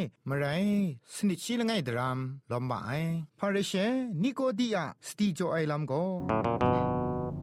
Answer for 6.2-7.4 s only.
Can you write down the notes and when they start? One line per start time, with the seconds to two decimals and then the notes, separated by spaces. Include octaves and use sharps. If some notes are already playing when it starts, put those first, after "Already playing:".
Already playing: F2 C#3 F#3 B3
6.29 A2
6.44 A#2
6.61 G1 F2 B2 D3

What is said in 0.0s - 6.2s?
มไรสนิทชีละไงดรามลอมบายพาเรเชนิโกดีอาสติจ่อยลามก็